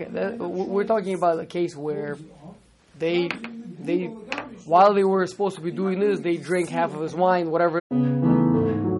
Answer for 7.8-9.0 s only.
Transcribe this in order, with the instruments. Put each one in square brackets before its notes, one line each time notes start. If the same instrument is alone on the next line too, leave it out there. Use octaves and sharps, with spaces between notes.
[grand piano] C#3 [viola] B3
[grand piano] E3 A3 D#4 [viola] B3
[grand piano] G#2 [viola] A3
[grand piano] F#3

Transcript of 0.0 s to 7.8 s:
That, we're talking about a case where they they while they were supposed to be doing this, they drank half of his wine, whatever